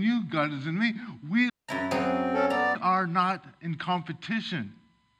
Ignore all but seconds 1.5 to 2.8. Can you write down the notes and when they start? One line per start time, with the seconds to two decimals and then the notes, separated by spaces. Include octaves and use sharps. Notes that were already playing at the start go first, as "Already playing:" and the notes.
1.68 F#2 E4 A#5
1.91 F#3 C4 G#4 C#5
2.34 C#4 A4
2.50 B3 D5 A#5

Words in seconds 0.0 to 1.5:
you. God is in me. We